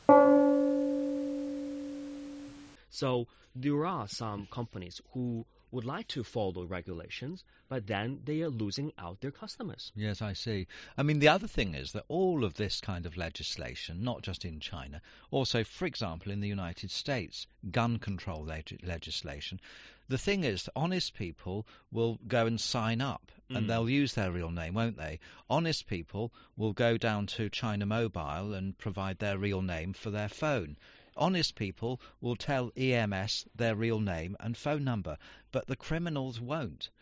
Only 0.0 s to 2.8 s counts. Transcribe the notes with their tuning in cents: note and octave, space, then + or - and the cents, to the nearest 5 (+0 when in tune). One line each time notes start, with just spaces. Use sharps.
D4 -40 C5 +0